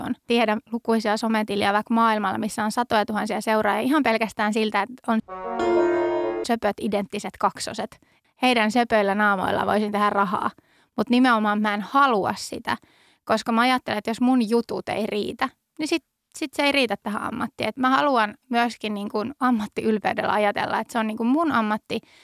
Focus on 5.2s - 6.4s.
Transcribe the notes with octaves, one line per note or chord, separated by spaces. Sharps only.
F#3
A#3
A2 F4
D#4
A2
A2
A2